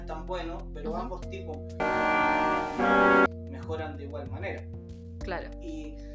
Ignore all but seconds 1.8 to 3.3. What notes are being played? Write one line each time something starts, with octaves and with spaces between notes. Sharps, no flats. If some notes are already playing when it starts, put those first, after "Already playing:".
Already playing: D#3 F#3 A#3 D4
B2 G3 A#3 C#4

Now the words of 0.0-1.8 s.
tan bueno, pero ambos tipos